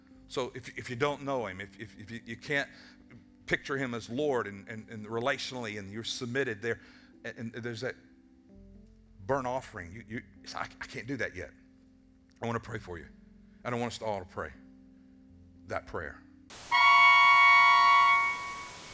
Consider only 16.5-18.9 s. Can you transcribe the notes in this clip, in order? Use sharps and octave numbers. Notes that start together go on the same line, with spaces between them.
F5 A#5 B5 C#6